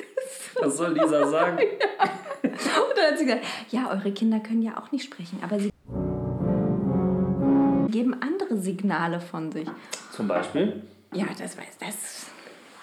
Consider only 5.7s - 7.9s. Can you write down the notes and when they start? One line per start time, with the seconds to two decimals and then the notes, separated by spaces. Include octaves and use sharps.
5.88 B1 F#2 D3
6.39 C2 A#2 D3 F3 G3 A3
6.78 C2 F#2 C#3 F3 F#3
7.39 C#3 E3 F3 G3 G#3 C#4